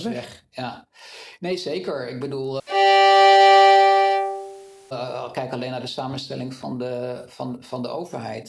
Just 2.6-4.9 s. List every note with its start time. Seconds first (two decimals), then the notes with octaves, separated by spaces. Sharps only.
2.71 G4 D5